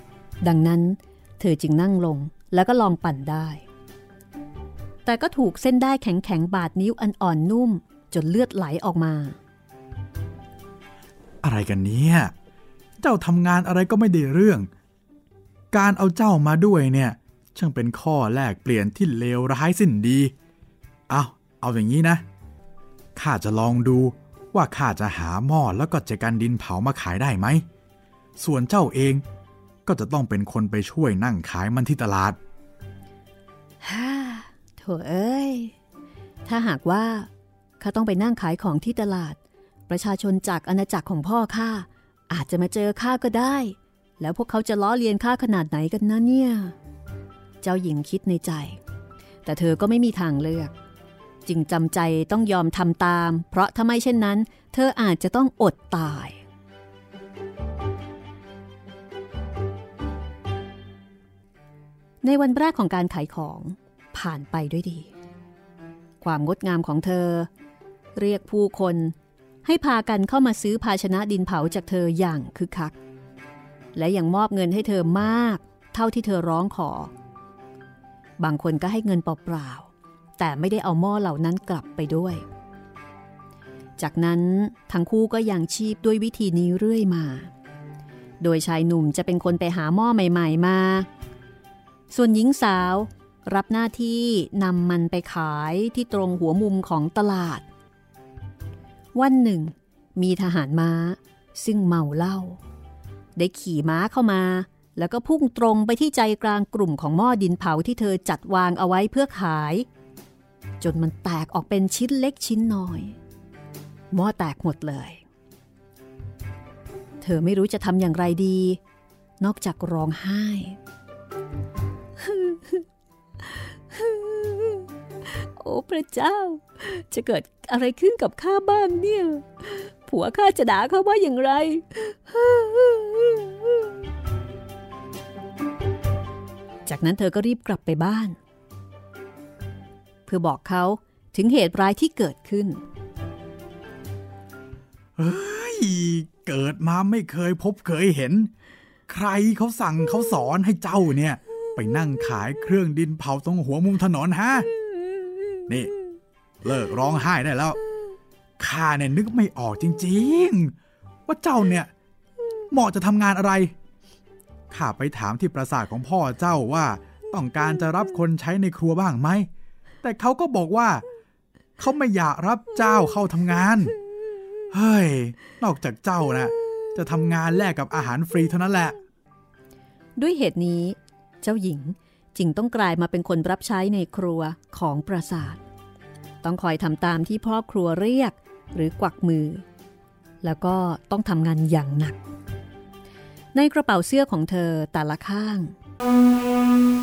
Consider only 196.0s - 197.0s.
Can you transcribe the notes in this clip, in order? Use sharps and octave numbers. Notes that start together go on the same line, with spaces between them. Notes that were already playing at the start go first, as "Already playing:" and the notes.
Already playing: B3
B3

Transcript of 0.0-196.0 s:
ดังนั้นเธอจึงนั่งลงแล้วก็ลองปั่นได้แต่ก็ถูกเส้นได้แข็งๆบาดนิ้วอันอ่อนนุ่มจนเลือดไหลออกมาอะไรกันเนี่ยเจ้าทำงานอะไรก็ไม่ได้เรื่องการเอาเจ้ามาด้วยเนี่ยช่างเป็นข้อแลกเปลี่ยนที่เลวร้ายสิ้นดีเอาเอาอย่างนี้นะข้าจะลองดูว่าข้าจะหาหม้อแล้วก็จะกันดินเผามาขายได้ไหมส่วนเจ้าเองก็จะต้องเป็นคนไปช่วยนั่งขายมันที่ตลาดฮ่าโถเอ้ยถ้าหากว่าข้าต้องไปนั่งขายของที่ตลาดประชาชนจากอาณาจักรของพ่อข้าอาจจะมาเจอข้าก็ได้แล้วพวกเขาจะล้อเลียนข้าขนาดไหนกันนะเนี่ยเจ้าหญิงคิดในใจแต่เธอก็ไม่มีทางเลือกจึงจำใจต้องยอมทำตาม เพราะถ้าไม่เช่นนั้นเธออาจจะต้องอดตายในวันแรกของการขายของผ่านไปด้วยดีความงดงามของเธอเรียกผู้คนให้พากันเข้ามาซื้อภาชนะดินเผาจากเธออย่างคึกคักและยังมอบเงินให้เธอมากเท่าที่เธอร้องขอบางคนก็ให้เงินเปล่าๆแต่ไม่ได้เอาหม้อเหล่านั้นกลับไปด้วยจากนั้นทั้งคู่ก็ยังชีพด้วยวิธีนี้เรื่อยมาโดยชายหนุ่มจะเป็นคนไปหาหม้อใหม่ ๆ มาส่วนหญิงสาวรับหน้าที่นำมันไปขายที่ตรงหัวมุมของตลาดวันหนึ่งมีทหารม้าซึ่งเมาเหล้าได้ขี่ม้าเข้ามาแล้วก็พุ่งตรงไปที่ใจกลางกลุ่มของหม้อดินเผาที่เธอจัดวางเอาไว้เพื่อขายจนมันแตกออกเป็นชิ้นเล็กชิ้นน้อยหม้อแตกหมดเลยเธอไม่รู้จะทำอย่างไรดีนอกจากร้องไห้โอ้พระเจ้าจะเกิดอะไรขึ้นกับข้าบ้างเนี่ยผัวข้าจะด่าข้าว่าอย่างไรจากนั้นเธอก็รีบกลับไปบ้านเพื่อบอกเขาถึงเหตุร้ายที่เกิดขึ้นเฮ้ยเกิดมาไม่เคยพบเคยเห็นใครเขาสั่งเขาสอนให้เจ้าเนี่ยไปนั่งขายเครื่องดินเผาตรงหัวมุมถนนฮะนี่เลิกร้องไห้ได้แล้วข้าเนี่ยนึกไม่ออกจริงๆ ว่าเจ้าเนี่ยเหมาะจะทำงานอะไรข้าไปถามที่ปราสาทของพ่อเจ้าว่าต้องการจะรับคนใช้ในครัวบ้างไหมแต่เขาก็บอกว่าเขาไม่อยากรับเจ้าเข้าทำงานเฮ้ยนอกจากเจ้านะจะทำงานแลกกับอาหารฟรีเท่านั้นแหละด้วยเหตุนี้เจ้าหญิงจึงต้องกลายมาเป็นคนรับใช้ในครัวของปราสาทต้องคอยทำตามที่พ่อครัวเรียกหรือกวักมือแล้วก็ต้องทำงานอย่างหนักในกระเป๋าเสื้อของเธอแต่ละข้าง